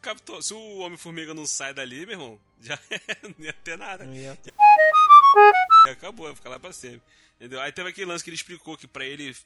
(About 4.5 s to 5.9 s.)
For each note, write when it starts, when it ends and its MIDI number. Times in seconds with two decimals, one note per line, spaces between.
4.59 4.76 80
4.77 4.89 75
4.93 5.08 87
5.08 5.21 86
5.21 5.32 85
5.35 5.52 68
5.52 5.63 78
5.69 5.82 88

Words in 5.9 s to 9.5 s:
E acabou, ia ficar lá pra sempre. Entendeu? Aí teve aquele lance que ele explicou que para ele